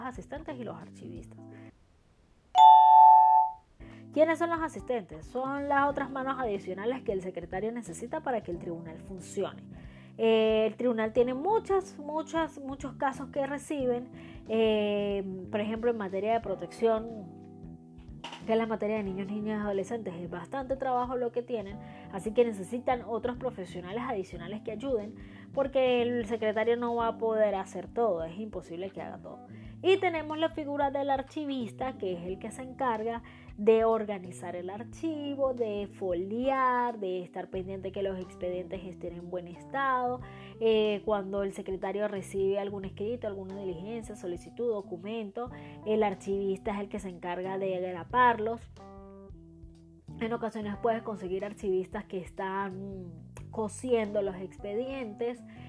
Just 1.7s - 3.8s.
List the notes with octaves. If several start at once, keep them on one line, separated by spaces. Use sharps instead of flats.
F#5 A5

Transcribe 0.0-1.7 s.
asistentes y los archivistas.